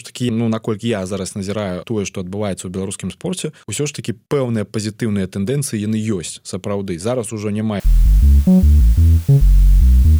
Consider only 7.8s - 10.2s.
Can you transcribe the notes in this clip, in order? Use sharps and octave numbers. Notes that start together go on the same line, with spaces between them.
E1
G1
C#2
F#3
D2
A1
E2
C#3
F#1
B1
D#2